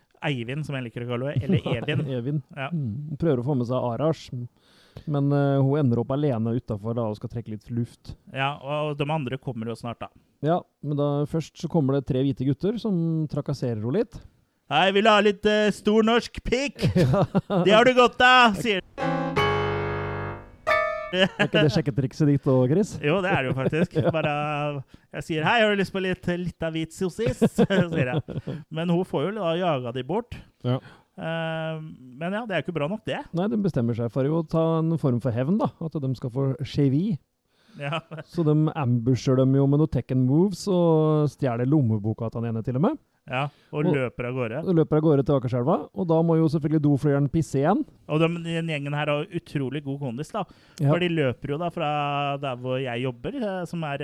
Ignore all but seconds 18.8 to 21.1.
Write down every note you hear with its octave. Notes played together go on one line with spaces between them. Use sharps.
E3 C4 C#4
G1 G#4 C#6 C#7 F#7
D#5 E5 D6 D#6 A6 C#7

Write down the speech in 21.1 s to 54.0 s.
de. Er ikke det sjekketrikset ditt òg, Chris? Jo, det er det jo faktisk. Bare Jeg sier 'hei, har du lyst på litt, litt av hvit sossis?' sier jeg. Men hun får jo da jaga de bort. Ja. Eh, men ja, det er jo ikke bra nok, det. Nei, de bestemmer seg for å ta en form for hevn, da. At de skal få chevi. Ja. Så de ambusher dem jo med noen Tekken moves og stjeler lommeboka til han ene, til og med. Ja og Og- løper av gårde. Og løper av gårde til Akerselva, og da må jo selvfølgelig doflyeren pisse igjen. Og de, den gjengen her har utrolig god kondis, da. Ja. For de løper jo da fra der hvor jeg jobber, eh, som er